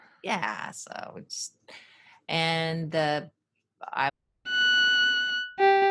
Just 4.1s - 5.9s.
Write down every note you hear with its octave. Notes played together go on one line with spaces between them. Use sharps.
F#6
G4